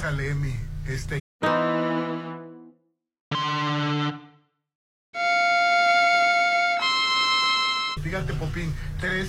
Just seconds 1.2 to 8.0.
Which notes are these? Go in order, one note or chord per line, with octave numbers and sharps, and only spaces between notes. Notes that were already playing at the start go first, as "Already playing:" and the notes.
E3 B3 D#4 C5
D3 C6
F5 C#7
C6 E6